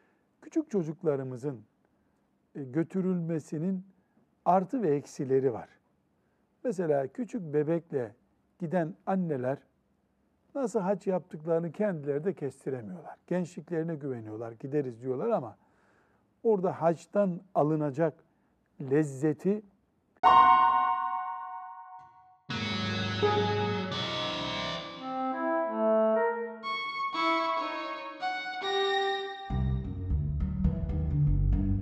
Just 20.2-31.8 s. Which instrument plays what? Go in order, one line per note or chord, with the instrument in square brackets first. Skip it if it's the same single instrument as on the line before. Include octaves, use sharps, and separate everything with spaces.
[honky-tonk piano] F#5 A#5 C6 C#6
[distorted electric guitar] G#2 A#3 [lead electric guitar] F#3
[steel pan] G#4
[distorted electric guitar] E3 D#5 [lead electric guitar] C5 D5
[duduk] C4
E4
A3
A#4
[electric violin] C#6
E4 C#6
D#4 C#5
F#5
G4 A#6
[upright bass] C2
F#2
D2
F#3
E3
D#2
D3
G1
G2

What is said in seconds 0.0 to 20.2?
Küçük çocuklarımızın e, götürülmesinin artı ve eksileri var. Mesela küçük bebekle giden anneler nasıl hac yaptıklarını kendileri de kestiremiyorlar. Gençliklerine güveniyorlar, gideriz diyorlar ama orada hacdan alınacak lezzeti